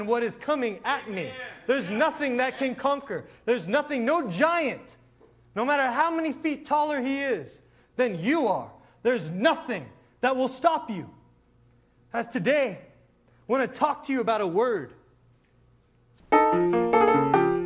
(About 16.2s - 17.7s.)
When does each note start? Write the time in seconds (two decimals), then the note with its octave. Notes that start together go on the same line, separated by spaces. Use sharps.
16.32 D#4 A4
16.52 F3
16.73 A#3
16.93 A#3 A4
17.01 G#4
17.08 A4
17.14 C#3
17.34 F3 G4